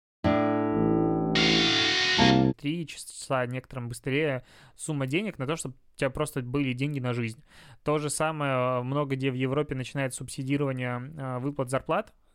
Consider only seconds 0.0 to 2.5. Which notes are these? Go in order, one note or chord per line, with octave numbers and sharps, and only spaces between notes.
A2 D4
A1
F#4 F5
C2 A#3 A5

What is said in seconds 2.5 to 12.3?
три часа, некоторым быстрее сумма денег на то, чтобы у тебя просто были деньги на жизнь. То же самое много где в Европе начинает субсидирование а, выплат зарплат,